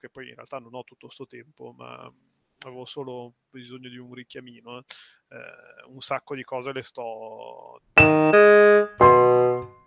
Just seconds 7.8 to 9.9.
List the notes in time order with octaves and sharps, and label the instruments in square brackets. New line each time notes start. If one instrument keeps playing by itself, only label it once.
[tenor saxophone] D#3 [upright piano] E7
[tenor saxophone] G#3
[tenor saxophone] B2 [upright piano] C6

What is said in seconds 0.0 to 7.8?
che poi in realtà non ho tutto sto tempo ma avevo solo bisogno di un richiamino eh, eh, un sacco di cose le sto